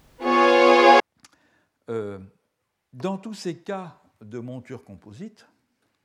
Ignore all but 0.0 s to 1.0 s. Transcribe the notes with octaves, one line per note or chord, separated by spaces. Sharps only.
B3 F4 G#4 C#5